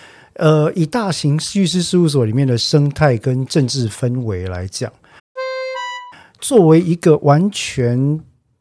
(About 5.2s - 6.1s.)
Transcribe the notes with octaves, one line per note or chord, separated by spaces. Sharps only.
C5
B5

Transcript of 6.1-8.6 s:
作为一个完全。